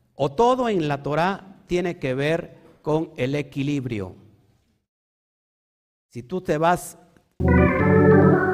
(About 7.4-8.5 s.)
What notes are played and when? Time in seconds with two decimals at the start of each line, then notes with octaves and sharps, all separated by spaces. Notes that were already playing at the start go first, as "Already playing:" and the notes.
Already playing: E2 C3 F#3
7.48 B4
7.58 D5
7.69 C5
7.79 G2 D3 F#3 A4
8.11 G4
8.22 E4
8.33 F#4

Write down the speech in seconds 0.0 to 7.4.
o todo en la Torah tiene que ver con el equilibrio. Si tú te vas